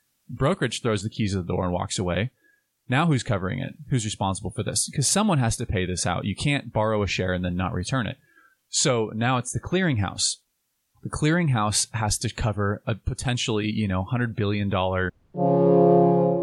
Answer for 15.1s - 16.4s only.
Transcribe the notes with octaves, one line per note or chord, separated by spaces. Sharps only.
C#3 F3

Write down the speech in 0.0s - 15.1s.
Brokerage throws the keys at the door and walks away. Now who's covering it? Who's responsible for this? Because someone has to pay this out. You can't borrow a share and then not return it. So now it's the clearinghouse. the clearinghouse has to cover a potentially, you know, $100 billion,